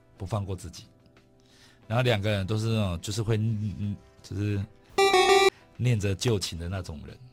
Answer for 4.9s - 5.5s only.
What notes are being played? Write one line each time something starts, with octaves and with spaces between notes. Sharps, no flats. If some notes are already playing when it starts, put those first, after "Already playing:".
G4 G5
F#4 F#5
G4 G5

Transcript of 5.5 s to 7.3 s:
念着旧情的那种人。